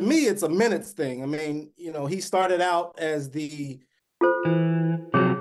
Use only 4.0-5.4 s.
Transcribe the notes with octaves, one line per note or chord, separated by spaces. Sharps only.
F4 A4 C5
E3
C3 F3 F#3 G#4 C#5